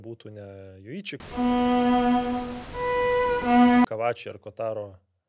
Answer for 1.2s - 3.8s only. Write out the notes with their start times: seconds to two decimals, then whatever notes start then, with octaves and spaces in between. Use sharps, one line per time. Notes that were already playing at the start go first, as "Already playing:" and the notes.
1.34 B3
2.76 B4
3.45 B3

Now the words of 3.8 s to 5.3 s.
Kavačiai ar Kotaro.